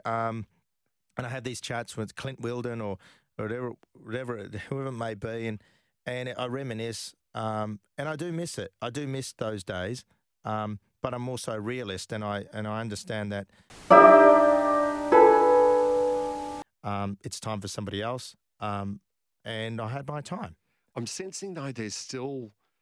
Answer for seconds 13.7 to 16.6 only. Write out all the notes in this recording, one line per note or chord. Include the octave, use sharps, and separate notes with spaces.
D4 D#4 G4 D5 E5
A4 B4 G#5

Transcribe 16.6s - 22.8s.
um, it's time for somebody else. Um, and I had my time. I'm sensing though there's still